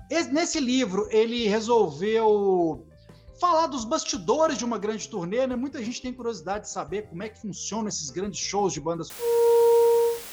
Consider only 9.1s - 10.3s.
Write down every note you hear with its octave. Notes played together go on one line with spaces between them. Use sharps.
A#4